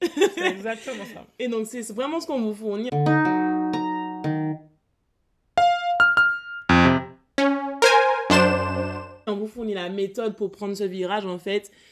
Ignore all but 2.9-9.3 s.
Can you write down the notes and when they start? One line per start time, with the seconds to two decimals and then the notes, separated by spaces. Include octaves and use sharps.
2.92 D3
3.06 D#4
3.25 F#3
3.73 A#5
4.24 D#3
5.58 F5
6.00 F6
6.17 F6
6.69 F2
6.85 C3
7.38 C#4
7.82 A#4 C5 G#5
8.30 F#2 D4 C5 E7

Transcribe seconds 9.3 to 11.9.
On vous fournit la méthode pour prendre ce virage, en fait.